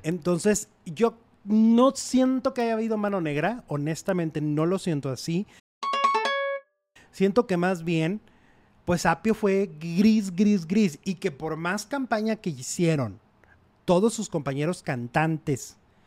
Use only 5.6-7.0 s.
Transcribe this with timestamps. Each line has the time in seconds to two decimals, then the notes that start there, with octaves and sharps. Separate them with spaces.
5.83 C#6
5.93 C#5
6.04 C#6
6.14 A4
6.25 C#5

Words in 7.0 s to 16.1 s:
Siento que más bien, pues Apio fue gris, gris, gris. Y que por más campaña que hicieron, todos sus compañeros cantantes